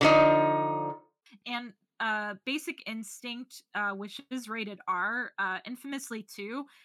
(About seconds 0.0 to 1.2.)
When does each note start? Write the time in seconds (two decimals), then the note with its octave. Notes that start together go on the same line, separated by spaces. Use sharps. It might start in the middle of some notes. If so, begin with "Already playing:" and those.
0.01 D3 F3 D#4